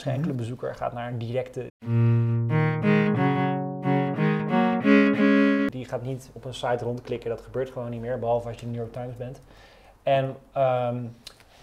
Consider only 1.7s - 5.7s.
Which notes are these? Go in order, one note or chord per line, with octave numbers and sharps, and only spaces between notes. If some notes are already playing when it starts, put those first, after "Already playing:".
A#2
D#3
D#3 G#3
C#3 F#3
C#3 F#3
D#3 G#3
F#3 A#3
G#3 C#4
G#3 C#4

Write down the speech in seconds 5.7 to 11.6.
Die gaat niet op een site rondklikken. Dat gebeurt gewoon niet meer, behalve als je de New York Times bent. En um,